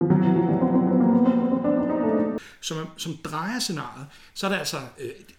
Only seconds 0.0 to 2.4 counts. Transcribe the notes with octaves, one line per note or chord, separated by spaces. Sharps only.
F3
F#3
E3
F3
G3
C4
C4
B3
A#3
B3
C4
B3
C4
D4
D#4
D#4
A3